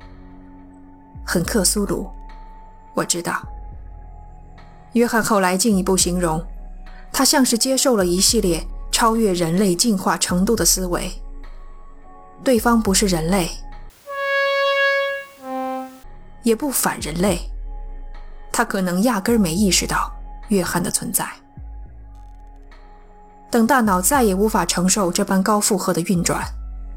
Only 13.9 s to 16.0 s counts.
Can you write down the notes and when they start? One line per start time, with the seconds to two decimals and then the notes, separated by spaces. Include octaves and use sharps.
14.07 C#5
15.40 C4